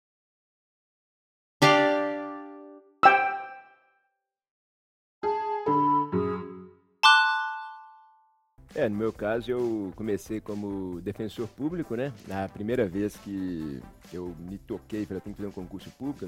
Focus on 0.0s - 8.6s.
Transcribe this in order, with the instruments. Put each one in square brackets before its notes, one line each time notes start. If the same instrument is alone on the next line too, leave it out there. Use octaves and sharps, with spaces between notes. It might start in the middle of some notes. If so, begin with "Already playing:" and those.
[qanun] D4 G4 D5 F5
[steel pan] G5 E6
[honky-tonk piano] G#4 [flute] A5
[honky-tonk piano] D3 A4 [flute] B5
[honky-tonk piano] F#2 [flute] G#4
[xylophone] A5 C6 D6 F#6